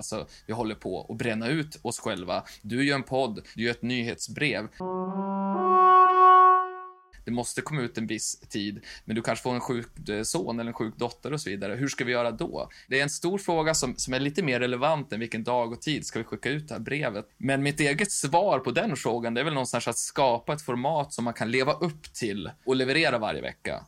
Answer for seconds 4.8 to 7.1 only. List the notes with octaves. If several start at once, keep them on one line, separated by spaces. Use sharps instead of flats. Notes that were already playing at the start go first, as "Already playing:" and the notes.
Already playing: F#3
G3
F#4
F#4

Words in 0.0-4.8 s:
Alltså, vi håller på att bränna ut oss själva. Du gör en podd, du gör ett nyhetsbrev.